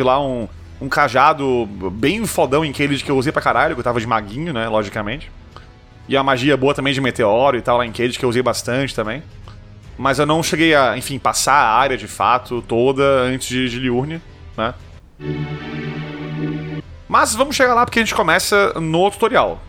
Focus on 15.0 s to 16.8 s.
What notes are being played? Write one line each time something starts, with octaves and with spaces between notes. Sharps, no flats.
D#2 D3 F#4 A4
D#4 G4
D#2 D#3 D4 F#4
D4